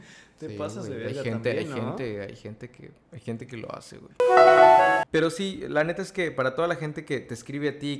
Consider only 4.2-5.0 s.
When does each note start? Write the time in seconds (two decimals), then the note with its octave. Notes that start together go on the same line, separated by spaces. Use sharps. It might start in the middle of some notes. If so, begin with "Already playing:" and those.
Already playing: B4
4.29 F#4
4.37 E5
4.45 F#4 F#5
4.57 E5 A5
4.78 C#5